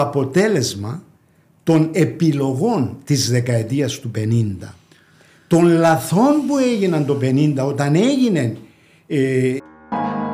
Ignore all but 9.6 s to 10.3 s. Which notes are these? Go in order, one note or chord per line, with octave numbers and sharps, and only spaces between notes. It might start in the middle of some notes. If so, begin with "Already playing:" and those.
Already playing: D#2
G#2 D#3 A#3 D#4 G#5 B5